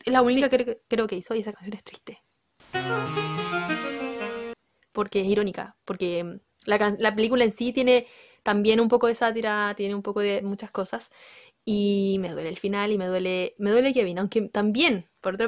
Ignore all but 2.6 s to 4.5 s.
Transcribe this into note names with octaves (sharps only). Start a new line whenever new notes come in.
C3 F#4
A#4
G#4
D#3
G#4
F3 G#4
F4
A#3 D#4
C#4
C4
G#3